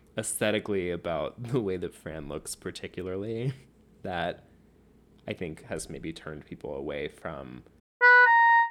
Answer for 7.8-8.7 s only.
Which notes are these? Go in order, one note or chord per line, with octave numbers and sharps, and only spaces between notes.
B4
A#5